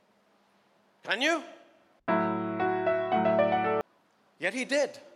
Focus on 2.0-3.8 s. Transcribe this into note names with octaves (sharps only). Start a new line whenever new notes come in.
A2 F#3 E4
F#4
E5
A2 F#3 F#5
E5
D5
F#5
A4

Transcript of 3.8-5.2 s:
Yet he did.